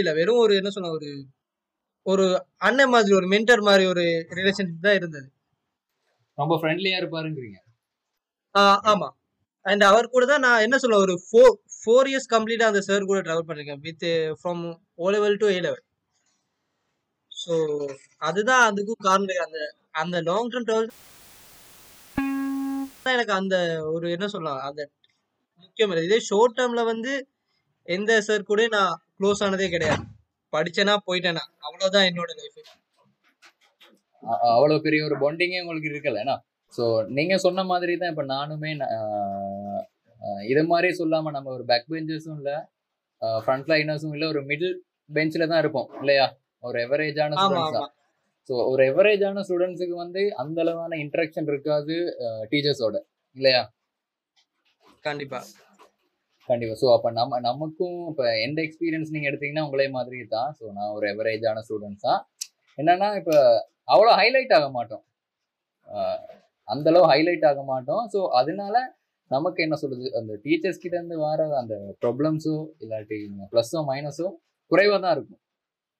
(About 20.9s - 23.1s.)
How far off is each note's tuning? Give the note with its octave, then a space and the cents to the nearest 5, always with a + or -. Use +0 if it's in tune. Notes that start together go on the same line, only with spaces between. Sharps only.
C#4 -30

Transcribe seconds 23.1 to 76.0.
தான் எனக்கு அந்த ஒரு என்ன சொல்லலாம் அந்த முக்கியம் இல்லை. இதே ஷார்ட் டேர்மில் வந்து எந்த சார் கூட நான் க்ளோஸ் ஆனதே கிடையாது. படிச்சேனா போயிட்டேனா அவ்வளவுதான் என்னோட லைஃப் அவ்வளோ பெரிய ஒரு பாண்டிங்கே உங்களுக்கு இருக்கல ஏன்னா ஸோ நீங்கள் சொன்ன மாதிரி தான் இப்போ நானுமே இது மாதிரி சொல்லாமல் நம்ம ஒரு பேக் பெஞ்சஸும் இல்லை ஃப்ரண்ட் லைனர்ஸும் இல்லை ஒரு மிடில் பெஞ்சில் தான் இருப்போம் இல்லையா? ஒரு எவரேஜான ஸ்டூடெண்ட்ஸ் தான் ஸோ ஒரு எவரேஜான ஸ்டூடெண்ட்ஸுக்கு வந்து அந்த அளவான இன்ட்ராக்ஷன் இருக்காது டீச்சர்ஸோட இல்லையா? கண்டிப்பா. கண்டிப்பா. ஸோ அப்போ நம்ம நமக்கும் இப்போ எந்த எக்ஸ்பீரியன்ஸ் நீங்கள் எடுத்தீங்கன்னா உங்களே மாதிரி தான். ஸோ நான் ஒரு எவரேஜான ஸ்டூடெண்ட்ஸ் தான் என்னன்னா இப்போ அவ்வளோ ஹைலைட் ஆக மாட்டோம். அந்த அளவு ஹைலைட் ஆக மாட்டோம். ஸோ அதனால நமக்கு என்ன சொல்றது? அந்த டீச்சர்ஸ் கிட்ட இருந்து வர அந்த ப்ராப்ளம்ஸோ இல்லாட்டி ப்ளஸ்ஸோ மைனஸோ குறைவாக தான் இருக்கும்.